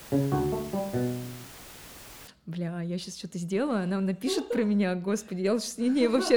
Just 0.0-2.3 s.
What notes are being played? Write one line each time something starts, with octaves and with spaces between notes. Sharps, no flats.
C#3
D2 F#4
A3
G3
B2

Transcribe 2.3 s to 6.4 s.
бля, я сейчас что-то сделаю, она напишет про меня, господи, я лучше с ней вообще